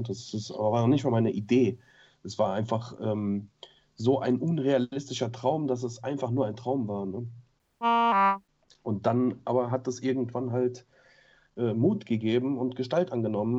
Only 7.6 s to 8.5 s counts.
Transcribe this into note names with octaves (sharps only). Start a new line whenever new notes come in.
A#3
G3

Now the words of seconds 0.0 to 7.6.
Das aber war noch nicht mal meine Idee. Es war einfach ähm, so ein unrealistischer Traum, dass es einfach nur ein Traum war. Ne?